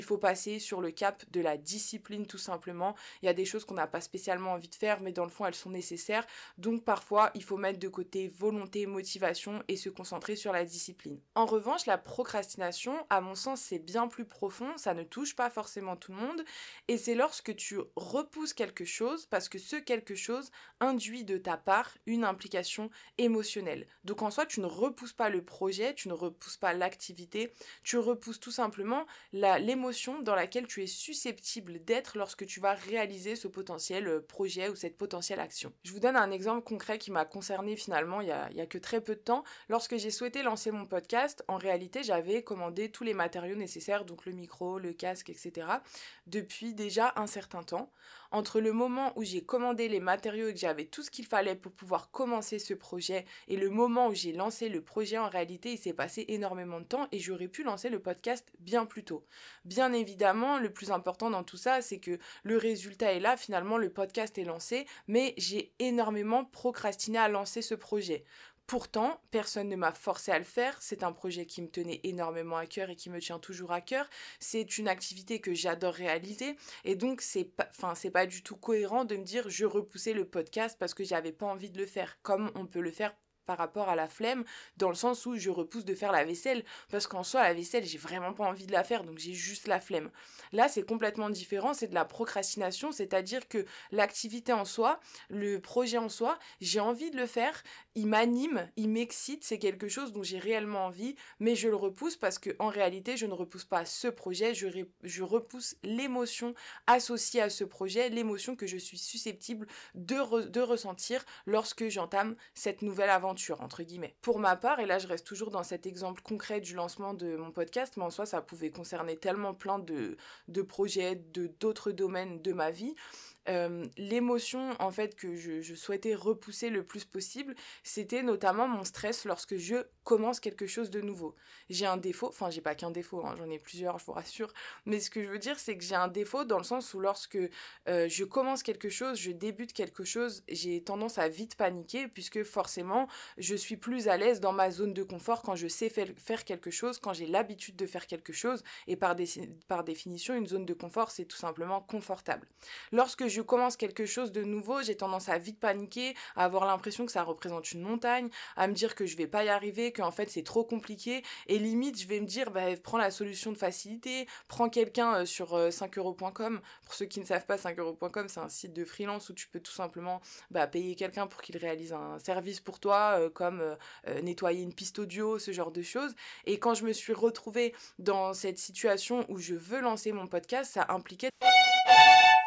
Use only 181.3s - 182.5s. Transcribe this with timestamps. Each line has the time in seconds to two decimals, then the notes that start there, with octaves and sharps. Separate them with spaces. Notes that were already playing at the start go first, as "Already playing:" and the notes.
181.44 F#5
181.88 F#5 A5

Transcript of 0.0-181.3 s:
faut passer sur le cap de la discipline tout simplement. Il y a des choses qu'on n'a pas spécialement envie de faire, mais dans le fond, elles sont nécessaires. Donc parfois, il faut mettre de côté volonté, motivation et se concentrer sur la discipline. En revanche, la procrastination, à mon sens, c'est bien plus profond. Ça ne touche pas forcément tout le monde. Et c'est lorsque tu repousses quelque chose parce que ce quelque chose induit de ta part une implication émotionnelle. Donc en soi, tu ne repousses pas le projet, tu ne repousses pas l'activité, tu repousses tout simplement l'émotion dans laquelle tu es susceptible d'être lorsque tu vas réaliser ce potentiel euh, projet ou cette potentielle action. Je vous donne un exemple concret qui m'a concerné finalement il y, a, a que très peu de temps. Lorsque j'ai souhaité lancer mon podcast, en réalité j'avais commandé tous les matériaux nécessaires, donc le micro, le casque, etc. depuis déjà un certain temps. Entre le moment où j'ai commandé les matériaux et que j'avais tout ce qu'il fallait pour pouvoir commencer ce projet et le moment où j'ai lancé le projet, en réalité il s'est passé énormément de temps et j'aurais pu lancer le podcast bien plus tôt. Bien évidemment, le plus important dans tout ça, c'est que le résultat est là, finalement le podcast est lancé, mais j'ai énormément procrastiné à lancer ce projet. Pourtant, personne ne m'a forcé à le faire. C'est un projet qui me tenait énormément à cœur et qui me tient toujours à cœur. C'est une activité que j'adore réaliser. Et donc, c'est pas, enfin, c'est pas du tout cohérent de me dire je repoussais le podcast parce que j'avais pas envie de le faire. Comme on peut le faire par rapport à la flemme, dans le sens où je repousse de faire la vaisselle, parce qu'en soi, la vaisselle, j'ai vraiment pas envie de la faire, donc j'ai juste la flemme. Là, c'est complètement différent, c'est de la procrastination, c'est-à-dire que l'activité en soi, le projet en soi, j'ai envie de le faire, il m'anime, il m'excite, c'est quelque chose dont j'ai réellement envie, mais je le repousse parce que en réalité, je ne repousse pas ce projet, je, je repousse l'émotion associée à ce projet, l'émotion que je suis susceptible de, de ressentir lorsque j'entame cette nouvelle aventure Pour ma part, et là je reste toujours dans cet exemple concret du lancement de mon podcast, mais en soi ça pouvait concerner tellement plein de, de projets, de d'autres domaines de ma vie, euh, l'émotion en fait que je, souhaitais repousser le plus possible, c'était notamment mon stress lorsque je commence quelque chose de nouveau. J'ai un défaut, enfin j'ai pas qu'un défaut, hein, j'en ai plusieurs, je vous rassure, mais ce que je veux dire c'est que j'ai un défaut dans le sens où lorsque euh, je commence quelque chose, je débute quelque chose, j'ai tendance à vite paniquer puisque forcément je suis plus à l'aise dans ma zone de confort quand je sais faire quelque chose, quand j'ai l'habitude de faire quelque chose et par, définition une zone de confort c'est tout simplement confortable. Lorsque commence quelque chose de nouveau, j'ai tendance à vite paniquer, à avoir l'impression que ça représente une montagne, à me dire que je vais pas y arriver, qu'en fait c'est trop compliqué, et limite je vais me dire, bah, prends la solution de facilité, prends quelqu'un euh, sur 5euros.com. Pour ceux qui ne savent pas, 5euros.com c'est un site de freelance où tu peux tout simplement bah, payer quelqu'un pour qu'il réalise un service pour toi, euh, comme euh, nettoyer une piste audio, ce genre de choses. Et quand je me suis retrouvée dans cette situation où je veux lancer mon podcast, ça impliquait